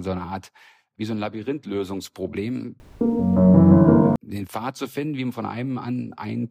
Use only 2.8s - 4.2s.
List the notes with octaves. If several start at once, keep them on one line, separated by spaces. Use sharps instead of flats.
A#3
F#2
F#2
E3
G1
A#3